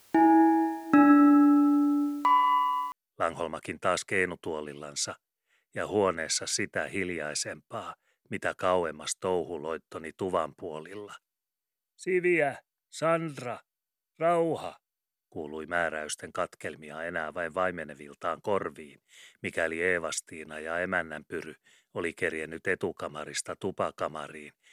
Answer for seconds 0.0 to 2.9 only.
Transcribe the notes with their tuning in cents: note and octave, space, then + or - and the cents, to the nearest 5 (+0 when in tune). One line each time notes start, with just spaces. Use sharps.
E4 -25 G#5 +0
D4 -20 E6 +0
B5 +25 D6 -45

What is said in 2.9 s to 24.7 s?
Langholmakin taas keinutuolillansa, ja huoneessa sitä hiljaisempaa, mitä kauemmas touhuloittoni tuvan puolilla. Siviä, Sandra, rauha, kuului määräysten katkelmia enää vain vaimeneviltaan korviin, mikäli Eevastiina ja emännän pyry oli kerjennyt etukamarista tupakamariin